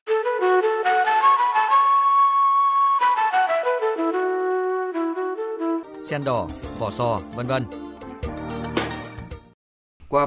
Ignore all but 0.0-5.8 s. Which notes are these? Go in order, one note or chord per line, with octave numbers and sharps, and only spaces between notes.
A4
B4
F#4
A4
F#5
A5
C#6
B5
A5
C#6
B5
A5
F#5
E5
B4
A4
E4
F#4
E4
F#4
A4
E4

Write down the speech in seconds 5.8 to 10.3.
Sen đỏ, Vỏ sò, vân vân. Qua